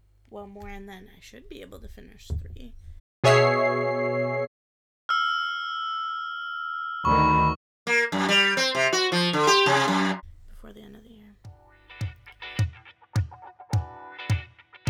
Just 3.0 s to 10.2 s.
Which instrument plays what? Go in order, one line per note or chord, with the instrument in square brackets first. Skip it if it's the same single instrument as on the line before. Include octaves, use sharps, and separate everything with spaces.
[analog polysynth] B2 G#4 C#5 E5 C7
[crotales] E6 F6
[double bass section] D2 D#3 [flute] B5 [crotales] C#6
[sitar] A#3
F#2
G3
C4
C3
F#4
F3
D3
G4
C3
F#2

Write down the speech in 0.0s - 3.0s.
one more and then i should be able to finish three